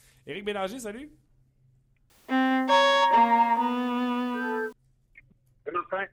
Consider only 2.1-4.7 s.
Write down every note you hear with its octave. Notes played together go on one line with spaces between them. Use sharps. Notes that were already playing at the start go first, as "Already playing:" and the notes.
C4
C#5 A#5
A#3
B3
A4 G6